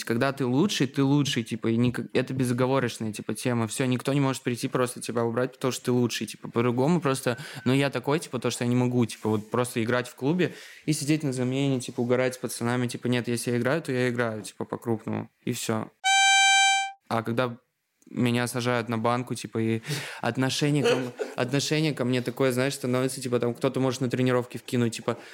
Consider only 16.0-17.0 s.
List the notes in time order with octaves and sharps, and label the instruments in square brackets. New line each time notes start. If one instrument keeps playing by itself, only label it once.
[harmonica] G5